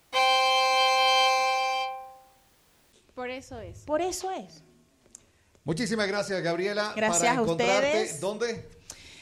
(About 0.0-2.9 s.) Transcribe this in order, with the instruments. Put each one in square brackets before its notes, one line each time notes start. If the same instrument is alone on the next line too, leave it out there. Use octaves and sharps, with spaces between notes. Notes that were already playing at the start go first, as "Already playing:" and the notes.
[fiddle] C5 G5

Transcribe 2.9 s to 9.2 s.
Por eso es. Por eso es. Muchísimas gracias, Gabriela. Gracias Para a encontrarte, ustedes. ¿Dónde?